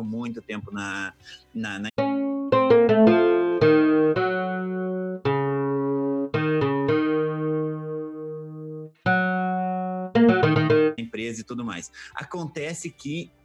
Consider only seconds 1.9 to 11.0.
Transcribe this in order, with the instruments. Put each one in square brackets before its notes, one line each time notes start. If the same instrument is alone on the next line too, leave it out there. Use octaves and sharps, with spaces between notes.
[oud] C#4
C4
A#3
A3
F3
D#3
F#3
C#3
D#3
C#3
D#3
F#3
A#3
F#3
D#3
D#3
D#3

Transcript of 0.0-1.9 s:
muito tempo na, na, na